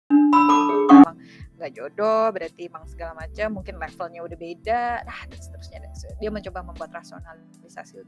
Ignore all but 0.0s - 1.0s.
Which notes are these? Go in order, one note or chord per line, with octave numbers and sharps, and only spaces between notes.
D4
B5 E6
A4 A5 B5 D6
G#4
C#4 D4 F5 F#5 C#6 D#6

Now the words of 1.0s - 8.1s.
emang nggak jodoh berarti emang segala macam mungkin levelnya udah beda nah dan seterusnya. Dan seterusnya. dia mencoba membuat rasionalisasi